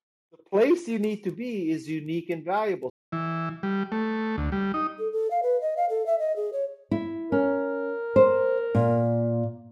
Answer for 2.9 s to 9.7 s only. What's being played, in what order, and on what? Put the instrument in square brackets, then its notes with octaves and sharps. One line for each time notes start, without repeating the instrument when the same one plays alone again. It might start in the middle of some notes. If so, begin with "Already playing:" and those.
[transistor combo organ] E3
G3
A3
D2
G3
D#4
[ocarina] A4
A4
F5
B4
D#5
F5
A4
E5
D#5
G#4
C#5
[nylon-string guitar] E4
[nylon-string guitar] C#4 [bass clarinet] A#4
[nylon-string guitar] C5
A#2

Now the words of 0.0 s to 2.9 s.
the place you need to be is unique and valuable.